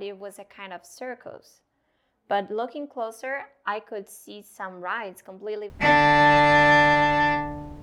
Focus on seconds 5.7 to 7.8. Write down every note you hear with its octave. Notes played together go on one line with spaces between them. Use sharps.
D3 D4